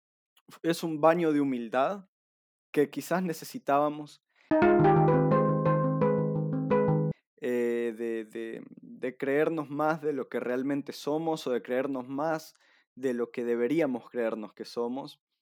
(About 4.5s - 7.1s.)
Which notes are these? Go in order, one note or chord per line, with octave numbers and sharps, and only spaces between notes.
D#4
G#3 F4
D#3 G4
D#3
B4
C4
G#3 C5
D#3
D#3 C5
C4
G#3 B4
D#3
D#3
C4
G#3 B4
D#3